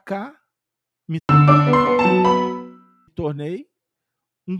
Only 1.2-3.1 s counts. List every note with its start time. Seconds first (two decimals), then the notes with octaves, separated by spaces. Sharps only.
1.29 D3 E6
1.48 D4 D6
1.67 B3
1.73 C6
1.86 B3
1.99 A5
2.05 F#3
2.24 B3 B5